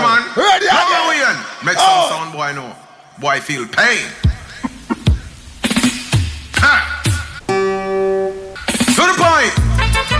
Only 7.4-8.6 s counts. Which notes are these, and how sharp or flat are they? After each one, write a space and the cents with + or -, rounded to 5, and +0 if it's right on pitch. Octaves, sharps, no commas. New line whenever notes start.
G3 -35 G4 -25